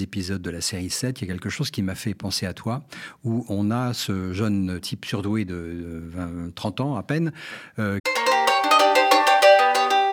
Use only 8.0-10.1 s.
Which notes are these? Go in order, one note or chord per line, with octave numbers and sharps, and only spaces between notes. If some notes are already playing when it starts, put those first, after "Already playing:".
C5
A#3 C#5
C5
G4
G4 C#5
D4
D#5
G4 D5
G4 C5
D4 C#5
G4 C#5
G4 D5
B3
G4 C#5
G4